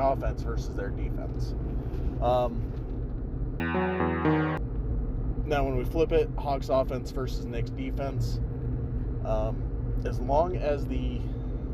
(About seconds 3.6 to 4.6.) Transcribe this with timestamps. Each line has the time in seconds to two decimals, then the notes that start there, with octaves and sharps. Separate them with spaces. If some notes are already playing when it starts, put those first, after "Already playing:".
Already playing: E2
3.74 F#3
4.00 E2
4.25 D#3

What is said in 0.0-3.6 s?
offense versus their defense. Um,